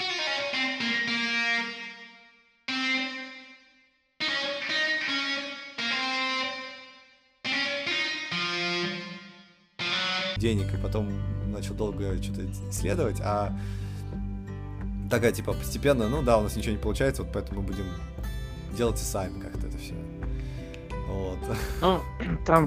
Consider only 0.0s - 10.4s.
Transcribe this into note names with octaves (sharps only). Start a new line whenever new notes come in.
F#4
F4
D#4
C#4
C4
A#3
A#3
C4
D#4
C#4
D#4
C#4
A#3
C4
C4
C#4
F4
D#4
F3
F3
F#3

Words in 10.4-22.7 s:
денег и потом начал долго что-то исследовать, а такая, типа, постепенно, ну да, у нас ничего не получается, вот поэтому мы будем делать и сами как-то это все. Вот. Ну, там